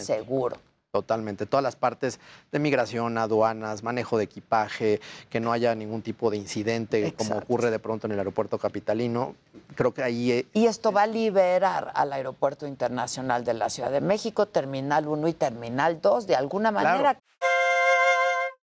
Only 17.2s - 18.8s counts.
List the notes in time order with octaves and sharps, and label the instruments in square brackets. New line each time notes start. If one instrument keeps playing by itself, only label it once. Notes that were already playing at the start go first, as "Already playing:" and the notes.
[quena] C5 [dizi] F5